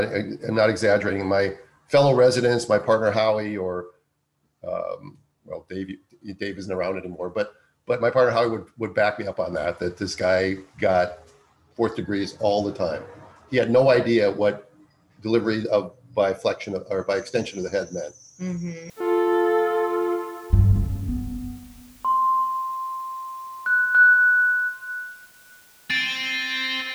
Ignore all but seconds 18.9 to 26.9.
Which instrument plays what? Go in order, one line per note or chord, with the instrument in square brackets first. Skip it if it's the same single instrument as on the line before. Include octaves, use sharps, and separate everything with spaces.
[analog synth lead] F4 [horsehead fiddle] A4
[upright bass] G2
C#3
B3
[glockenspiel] C6
F#6
F#6
[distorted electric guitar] C4 [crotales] A6 D7 D#7